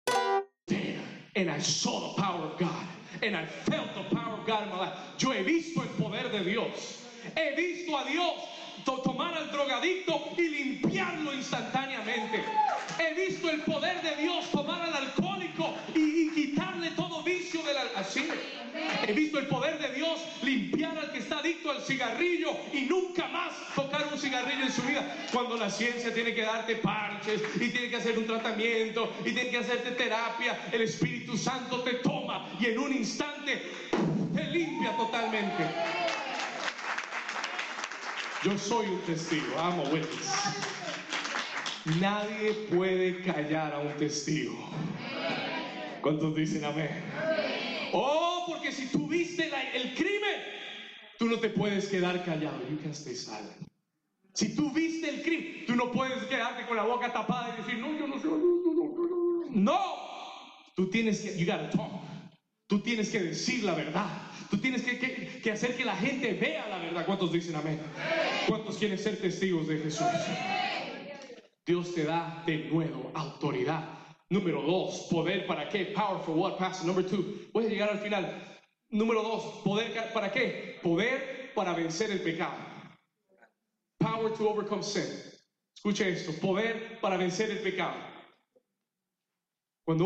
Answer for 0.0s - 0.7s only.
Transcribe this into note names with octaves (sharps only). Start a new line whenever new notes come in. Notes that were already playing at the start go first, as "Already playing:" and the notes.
A#3 G4 B4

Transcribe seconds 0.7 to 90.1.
there and I saw the power of God and I felt the power of God in my life. Yo he visto el poder de Dios. He visto a Dios tomar al drogadicto y limpiarlo instantáneamente. He visto el poder de Dios tomar al alcohólico y, quitarle todo vicio del así. He visto el poder de Dios limpiar al que está adicto al cigarrillo y nunca más tocar un cigarrillo en su vida. Cuando la ciencia tiene que darte parches y tiene que hacer un tratamiento y tiene que hacerte terapia, el Espíritu Santo te toma y en un instante te limpia totalmente. Yo soy un testigo, amo witness. Nadie puede callar a un testigo. ¿Cuántos dicen amén? Oh, porque si tú viste el crimen, tú no te puedes quedar callado. You can stay. Si tú viste el crimen, tú no puedes quedarte con la boca tapada y decir, no, yo no sé. no, no, no". No, tú tienes que, you gotta talk. Tú tienes que decir la verdad. Tú tienes que, hacer que la gente vea la verdad. ¿Cuántos dicen amén? ¿Cuántos quieren ser testigos de Jesús? Dios te da de nuevo autoridad. Número dos, poder para qué? Power for what? Pastor number two. Voy a llegar al final. Número dos, poder para qué? Poder para vencer el pecado. Power to overcome sin. Escuche esto, poder para vencer el pecado. Cuando